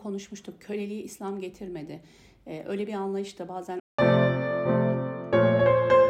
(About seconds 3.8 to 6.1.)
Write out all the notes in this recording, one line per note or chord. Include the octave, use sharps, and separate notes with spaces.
C3 F3 A3 D5
C3 F3 A3
A#2 F3 A3 C#5
C#5
C5
C5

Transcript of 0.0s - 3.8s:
konuşmuştuk. Köleliği İslam getirmedi. E, öyle bir anlayış da bazen